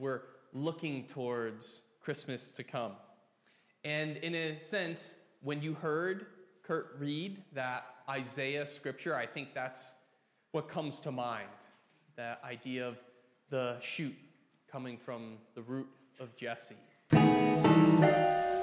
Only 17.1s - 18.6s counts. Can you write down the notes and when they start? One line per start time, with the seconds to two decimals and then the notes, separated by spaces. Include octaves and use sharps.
17.13 D#3 A3 B3 G#4
17.64 D#3 E3 G3 D#4 A4
18.02 F#4 D5 D#5 F5 G5